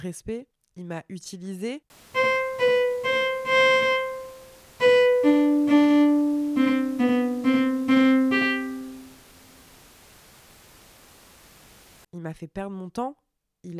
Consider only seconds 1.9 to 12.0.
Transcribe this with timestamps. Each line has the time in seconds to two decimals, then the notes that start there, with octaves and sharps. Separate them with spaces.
2.15 C5
2.59 B4
3.04 C5
3.47 C5
4.80 B4
5.24 D4
5.69 D4
6.57 C4
7.00 B3
7.44 C4
7.89 C4
8.32 G4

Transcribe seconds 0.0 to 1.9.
respect, il m'a utilisé,